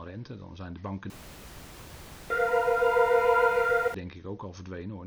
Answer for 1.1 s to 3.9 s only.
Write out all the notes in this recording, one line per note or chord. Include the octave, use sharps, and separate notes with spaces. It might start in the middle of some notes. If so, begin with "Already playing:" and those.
A#4 B4 F5